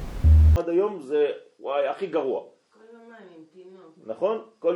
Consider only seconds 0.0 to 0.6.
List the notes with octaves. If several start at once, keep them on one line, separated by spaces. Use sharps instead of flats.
D#2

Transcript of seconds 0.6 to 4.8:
עד היום זה, וואי, הכי גרוע. כל יומיים עם תינוק. נכון? כל